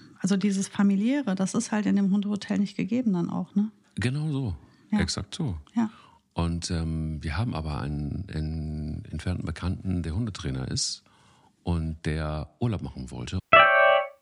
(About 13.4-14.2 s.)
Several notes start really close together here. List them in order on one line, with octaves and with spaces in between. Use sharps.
E5 D5 G5 C#5